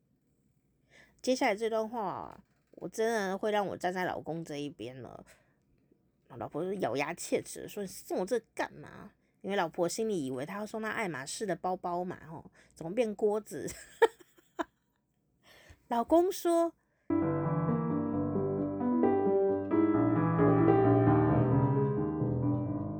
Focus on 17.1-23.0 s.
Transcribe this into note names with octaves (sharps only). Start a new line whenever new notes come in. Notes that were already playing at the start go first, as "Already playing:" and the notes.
Already playing: G2 E4
G1
E3
A#3
G2
G1
G3
G2
B3
E4
G2 G4
G3
G2
G#2 E4
A#1
E3
A#1 G#4
G4
G#2 E4
G4
A#1
D#2
E1
C#3
G#3
D#2
E1
G2
G#1